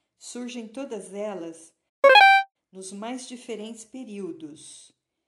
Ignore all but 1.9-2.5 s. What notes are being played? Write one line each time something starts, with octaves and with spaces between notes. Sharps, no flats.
C#5
C5
G#5
G5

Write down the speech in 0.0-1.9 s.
surgem todas elas